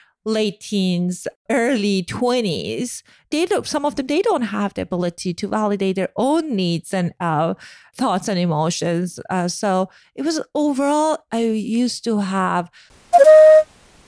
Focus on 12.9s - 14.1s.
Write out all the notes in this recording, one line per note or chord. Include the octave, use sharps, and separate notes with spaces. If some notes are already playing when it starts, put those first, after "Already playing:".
F5
C#5
D#5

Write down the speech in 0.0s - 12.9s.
late teens, early 20s, they don't, some of them, they don't have the ability to validate their own needs and uh, thoughts and emotions. Uh, so it was overall, I used to have